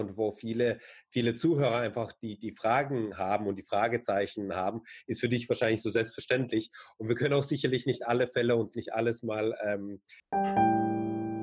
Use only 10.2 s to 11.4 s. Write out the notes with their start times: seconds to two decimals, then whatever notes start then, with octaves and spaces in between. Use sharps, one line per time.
10.33 G3 G5
10.56 A2 G5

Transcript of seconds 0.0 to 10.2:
und wo viele, viele Zuhörer einfach die, die Fragen haben und die Fragezeichen haben, ist für dich wahrscheinlich so selbstverständlich. Und wir können auch sicherlich nicht alle Fälle und nicht alles mal ähm,